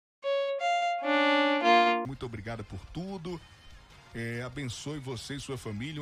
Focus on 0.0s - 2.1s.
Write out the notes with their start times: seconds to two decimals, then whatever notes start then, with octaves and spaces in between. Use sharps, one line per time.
0.24 C#5
0.61 F5
1.01 C#4 D4
1.63 A#3 F4